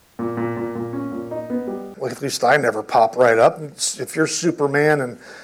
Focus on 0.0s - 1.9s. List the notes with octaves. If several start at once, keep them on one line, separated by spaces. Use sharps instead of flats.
A#2
A#2
A#2
A#2
C#4
A#2
D#4
B3
G3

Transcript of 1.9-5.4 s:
Well, at least I never pop right up. If you're Superman and